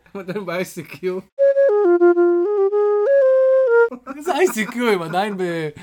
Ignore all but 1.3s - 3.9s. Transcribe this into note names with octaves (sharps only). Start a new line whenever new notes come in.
C#5
C#5
G#4
F4
F4
F4
G#4
G4
G#4
C#5
C5
A#4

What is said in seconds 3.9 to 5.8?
איזה ICQ, הם עדיין ב...